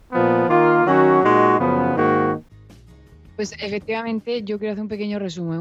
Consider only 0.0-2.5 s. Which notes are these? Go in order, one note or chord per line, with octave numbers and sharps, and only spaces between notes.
A#2 F3 B3
D#3 A#3 F4
D#3 F#3 C#4 F#4
A#2 G#3 D#4 F#4
F#2 C#3 F3 B3
G#2 D#3 A#3 D#4 F#4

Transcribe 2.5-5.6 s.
Pues efectivamente, yo quiero hacer un pequeño resumen.